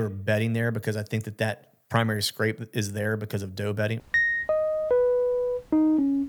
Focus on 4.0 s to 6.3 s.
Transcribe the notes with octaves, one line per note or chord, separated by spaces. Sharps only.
A#6
D#5
B4
D#4
C#4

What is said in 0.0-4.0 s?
were bedding there because I think that that primary scrape is there because of doe bedding.